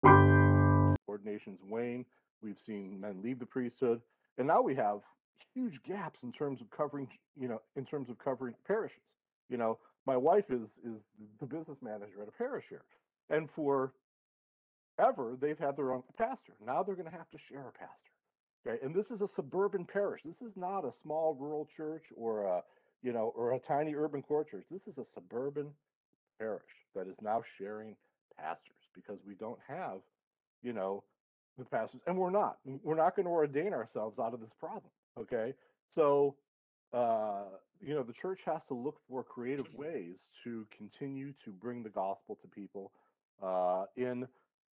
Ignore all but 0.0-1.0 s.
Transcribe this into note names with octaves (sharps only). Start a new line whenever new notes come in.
G1 G4 B5 C6 D6 G6